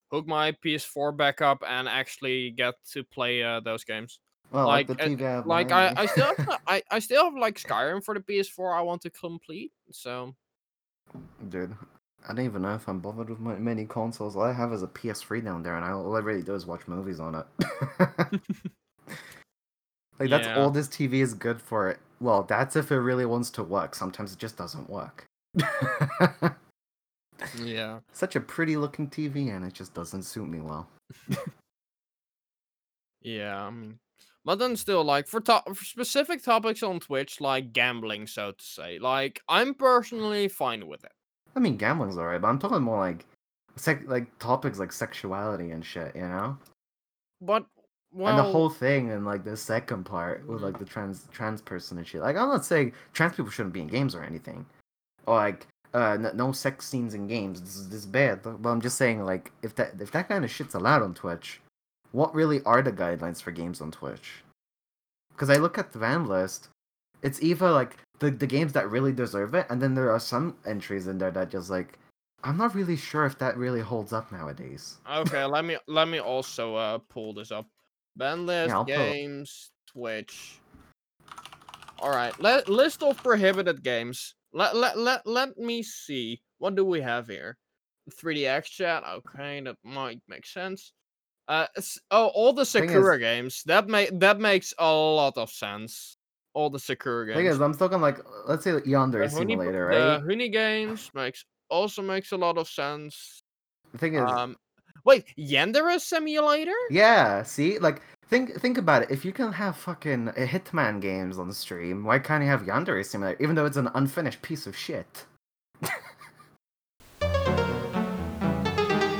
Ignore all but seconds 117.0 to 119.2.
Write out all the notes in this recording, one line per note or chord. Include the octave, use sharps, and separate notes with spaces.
F2 D5
C#5
D3 F#3 A3 C5
A#4
B2
F#3 A3
E2
C#3 E3 G3
F#2 A4
G#4
D#3 G#3 G4
G4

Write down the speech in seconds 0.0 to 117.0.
hook my PS4 back up, and actually get to play uh, those games. Well, like, Like, uh, Like I. I still have, I, I still have like Skyrim for the PS4. I want to complete. So dude. I don't even know if I'm bothered with my many consoles. All I have is a PS3 down there, and I, all I really do is watch movies on it. like that's Yeah. all this TV is good for. It. Well, that's if it really wants to work. Sometimes it just doesn't work. yeah. Such a pretty looking TV, and it just doesn't suit me well. Yeah, I mean, but then still, like for, to- for specific topics on Twitch, like gambling, so to say, like I'm personally fine with it. I mean, gambling's alright, but I'm talking more like, sec- like topics like sexuality and shit. You know, But well, and the whole thing, and like the second part with like the trans trans person and shit. Like, I'm not saying trans people shouldn't be in games or anything, or like. Uh, n- no sex scenes in games. This is this is bad. But I'm just saying, like, if that if that kind of shit's allowed on Twitch, what really are the guidelines for games on Twitch? Because I look at the ban list, it's either like the, the games that really deserve it, and then there are some entries in there that just like I'm not really sure if that really holds up nowadays. okay, let me let me also uh pull this up. Ban list pull games Twitch. All right, let list of prohibited games. Let let let let me see. What do we have here? 3DX chat. Okay, that might make sense. Uh, oh, all the Thing is- Sakura games. That make that makes a lot of sense. All the Sakura games. Thing is, I'm talking like let's say Yandere The Huni- Simulator, right? The Hunie games makes also makes a lot of sense. The thing is, Um, wait, Yandere Simulator? yeah, see, like think think about it. If you can have fucking uh, Hitman games on the stream, why can't you have Yandere Simulator, even though it's an unfinished piece of shit?